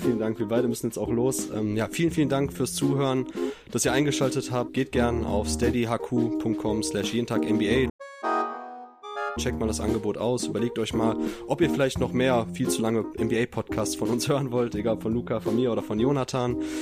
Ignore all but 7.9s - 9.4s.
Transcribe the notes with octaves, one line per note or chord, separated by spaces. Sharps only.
C#5
A#3 E4 F#4 G#4 D#5 G5
B3
G#4 D6
G#4 D5 F5 G#5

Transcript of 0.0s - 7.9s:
Vielen Dank. Wir beide müssen jetzt auch los. Ähm, ja, vielen, vielen Dank fürs Zuhören, dass ihr eingeschaltet habt. Geht gern auf steadyhq.com slash jeden Tag NBA.